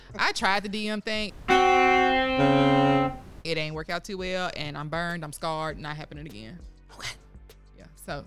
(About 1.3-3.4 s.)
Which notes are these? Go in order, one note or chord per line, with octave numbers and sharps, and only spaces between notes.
C4 F#4
C#3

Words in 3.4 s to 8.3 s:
It ain't work out too well, and I'm burned. I'm scarred. Not happening again. Okay. Yeah. So